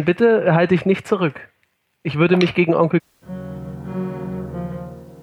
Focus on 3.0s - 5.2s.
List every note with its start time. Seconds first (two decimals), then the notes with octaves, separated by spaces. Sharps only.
3.23 D#2 C#3 F#3
3.88 F#3
4.52 F3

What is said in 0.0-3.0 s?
bitte halte ich nicht zurück. Ich würde mich gegen Onkel